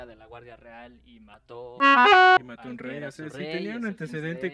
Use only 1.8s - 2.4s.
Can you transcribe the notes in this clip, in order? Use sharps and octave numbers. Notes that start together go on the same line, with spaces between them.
C#4
B3
G#4
F#4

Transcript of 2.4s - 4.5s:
Y mató al un rey, o sea, sí rey, tenía un antecedente